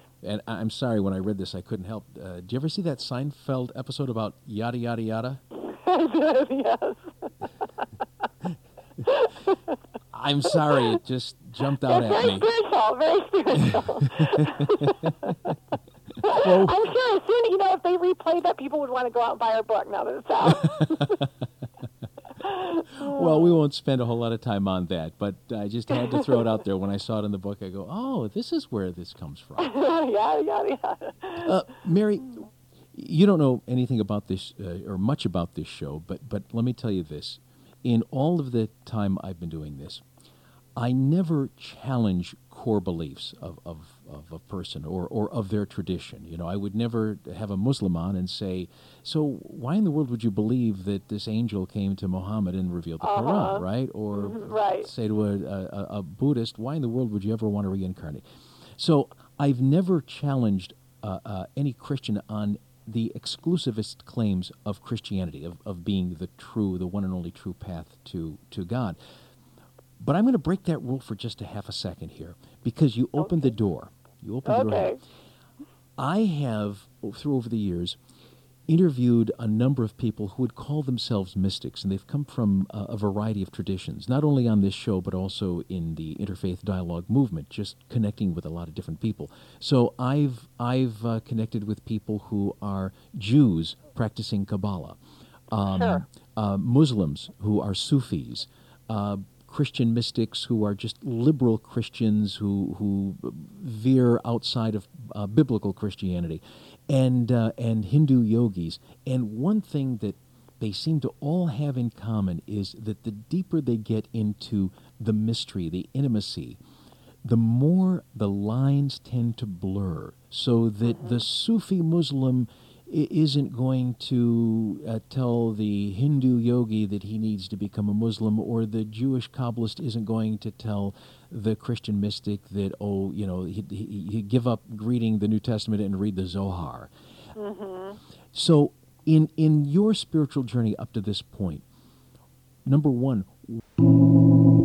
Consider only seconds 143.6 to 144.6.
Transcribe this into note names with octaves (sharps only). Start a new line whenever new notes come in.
A#2 E3 C4 C#4 E4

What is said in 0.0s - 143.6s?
And I'm sorry, when I read this, I couldn't help. Uh, did you ever see that Seinfeld episode about yada yada yada? yes. I'm sorry, it just jumped out at very me. Very spiritual, very spiritual. well, I'm sure as soon, you know, if they replayed that, people would want to go out and buy our book now that it's out. Well, we won't spend a whole lot of time on that, but I just had to throw it out there. When I saw it in the book, I go, "Oh, this is where this comes from." yeah, yeah, yeah. Uh, Mary, you don't know anything about this uh, or much about this show, but but let me tell you this: in all of the time I've been doing this, I never challenge core beliefs of, of, of a person or, or of their tradition. You know, I would never have a Muslim on and say, so why in the world would you believe that this angel came to Muhammad and revealed the uh-huh. Quran, right? Or right. say to a, a, a, Buddhist, why in the world would you ever want to reincarnate? So I've never challenged uh, uh, any Christian on the exclusivist claims of Christianity, of, of being the true, the one and only true path to, to God. But I'm going to break that rule for just a half a second here because you opened okay. the door. You opened okay. the door. I have, through over the years, interviewed a number of people who would call themselves mystics, and they've come from a, a, variety of traditions, not only on this show, but also in the interfaith dialogue movement, just connecting with a lot of different people. So I've, I've uh, connected with people who are Jews practicing Kabbalah, um, sure. uh, Muslims who are Sufis, uh, Christian mystics who are just liberal Christians who who veer outside of uh, biblical Christianity, and uh, and Hindu yogis. And one thing that they seem to all have in common is that the deeper they get into the mystery, the intimacy, the more the lines tend to blur, so that the Sufi Muslim isn't going to uh, tell the Hindu yogi that he needs to become a Muslim, or the Jewish Kabbalist isn't going to tell the Christian mystic that, oh, you know, he, he, he give up reading the New Testament and read the Zohar. Mm-hmm. So, in, in your spiritual journey up to this point, number one,